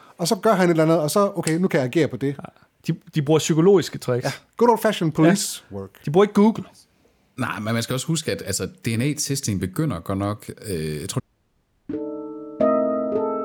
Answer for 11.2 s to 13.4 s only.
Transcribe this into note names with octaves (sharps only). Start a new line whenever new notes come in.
D4 D#4 A4
A3 C4 E4 A#4 D#5 E5
G#4 A4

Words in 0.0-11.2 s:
Og så gør han et eller andet, og så, okay, nu kan jeg agere på det. Ja. De, de bruger psykologiske tricks. Ja. Good old fashioned police ja. work. De bruger ikke Google. Nej, men man skal også huske, at altså, DNA-testing begynder godt nok, øh, jeg tror